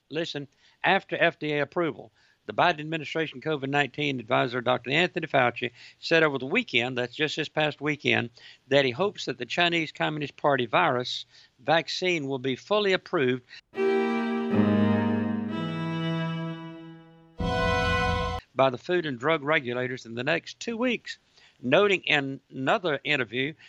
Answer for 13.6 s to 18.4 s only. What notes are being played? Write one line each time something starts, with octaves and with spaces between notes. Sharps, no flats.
A#3 E4 G4
G#2 A#3
E3 E4
E1 A1 F2 B4 E5 F#5 C6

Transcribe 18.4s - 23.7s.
by the food and drug regulators in the next two weeks. Noting in another interview